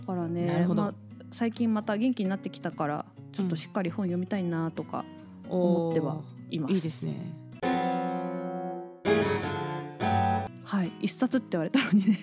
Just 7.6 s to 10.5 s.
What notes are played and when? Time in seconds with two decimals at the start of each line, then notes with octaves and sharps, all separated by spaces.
7.63 F3 F#3 B3 C4
9.05 E3 G3 A3 A#3 G4 G#4
9.21 C#3 F#3
9.42 D3 F3
10.00 G2 F#3 A3 B3 G5